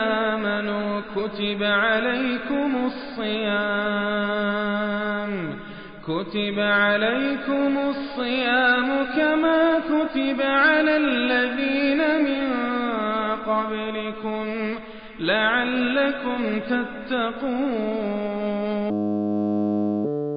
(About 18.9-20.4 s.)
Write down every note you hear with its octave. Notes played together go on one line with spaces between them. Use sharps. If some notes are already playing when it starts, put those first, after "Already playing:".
Already playing: G#2
D3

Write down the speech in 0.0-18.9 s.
آمنوا كتب عليكم الصيام. كتب عليكم الصيام كما كتب على الذين من قبلكم لعلكم تتقون.